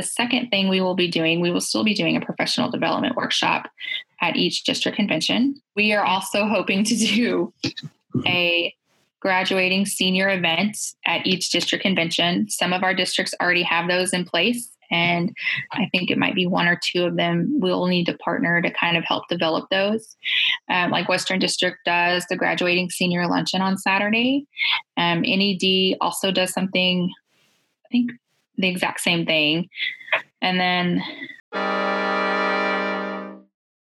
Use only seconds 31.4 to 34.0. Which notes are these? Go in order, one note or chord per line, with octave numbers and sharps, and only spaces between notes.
G3 C4 D#4 G#4 A#4 D5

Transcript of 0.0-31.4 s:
second thing we will be doing, we will still be doing a professional development workshop at each district convention. We are also hoping to do a graduating senior event at each district convention. Some of our districts already have those in place. And I think it might be one or two of them we'll need to partner to kind of help develop those. Um, like Western District does the graduating senior luncheon on Saturday. Um, NED also does something, I think the exact same thing. And then